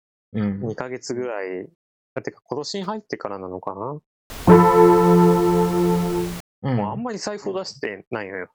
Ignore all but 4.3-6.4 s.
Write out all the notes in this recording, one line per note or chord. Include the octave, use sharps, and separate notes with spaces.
F3 A4 B5